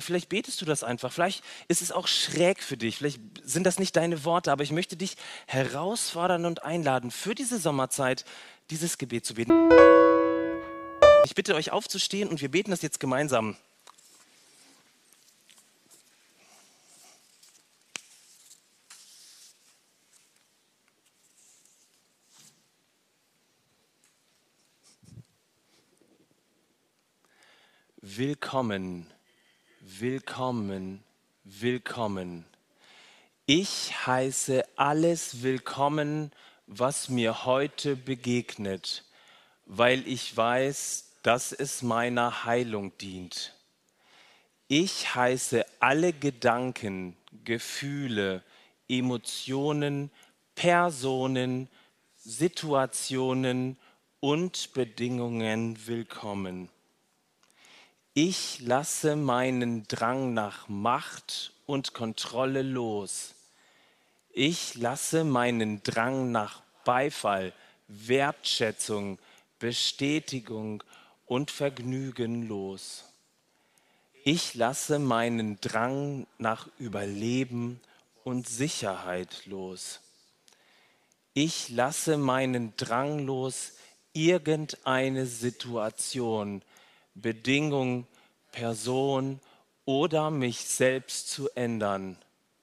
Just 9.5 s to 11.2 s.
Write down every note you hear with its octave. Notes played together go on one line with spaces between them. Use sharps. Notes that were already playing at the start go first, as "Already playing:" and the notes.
Already playing: E4
B4
C#5
D5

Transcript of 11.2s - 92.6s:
Ich bitte euch aufzustehen und wir beten das jetzt gemeinsam. Willkommen willkommen, willkommen. Ich heiße alles willkommen, was mir heute begegnet, weil ich weiß, dass es meiner Heilung dient. Ich heiße alle Gedanken, Gefühle, Emotionen, Personen, Situationen und Bedingungen willkommen. Ich lasse meinen Drang nach Macht und Kontrolle los. Ich lasse meinen Drang nach Beifall, Wertschätzung, Bestätigung und Vergnügen los. Ich lasse meinen Drang nach Überleben und Sicherheit los. Ich lasse meinen Drang los, irgendeine Situation Bedingung, Person oder mich selbst zu ändern.